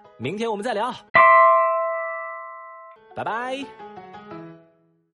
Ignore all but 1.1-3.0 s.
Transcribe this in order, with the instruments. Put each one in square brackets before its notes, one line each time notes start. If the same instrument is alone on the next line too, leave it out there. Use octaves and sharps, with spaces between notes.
[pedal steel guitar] E5 C6 D6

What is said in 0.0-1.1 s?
明天我们再聊，